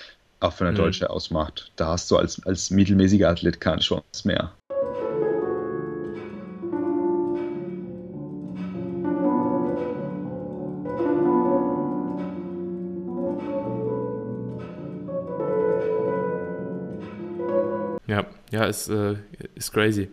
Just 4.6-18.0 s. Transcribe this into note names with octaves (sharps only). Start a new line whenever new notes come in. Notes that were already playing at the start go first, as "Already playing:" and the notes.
C#5
D2 B4
A4
D3 F3
G#4
D2 F#4
D3 F3
G#2
F#3
G#2 F4
D4
F4
F#3
D2
D3 F#3
D2
D3 F#3
F#2
C#3 F3
F#2 D4
C#4
B3
C#3 F3
C#4
D2 B4
D3 F#3
D2
D3 F#3
D2 B4
F4
D4
D3 F#3
B3
D2 C#4
D3 F#3
F#2
F3
F#2
F3
B3
C#4
C#2 D4
C#5
B2 F#3
A4
C#2 B4
B2 F#3
F2
D3 F#3
F2 C#5
B4
D3 F#3 A4
B4
B4
F2 A4
B4
C#3 F#3
B4
F2
C#3 F#3
G#2
F3
B4
G#2 C#5
B4
F3